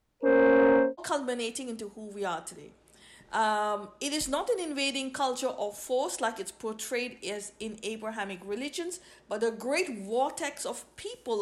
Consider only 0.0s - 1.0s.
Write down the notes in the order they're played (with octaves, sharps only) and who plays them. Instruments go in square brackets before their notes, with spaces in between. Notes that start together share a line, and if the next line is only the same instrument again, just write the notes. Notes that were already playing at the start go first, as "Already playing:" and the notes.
[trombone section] A#3 C#4 A#4 [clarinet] C5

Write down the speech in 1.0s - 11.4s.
culminating into who we are today. Um, it is not an invading culture or force like it's portrayed as in Abrahamic religions, but a great vortex of people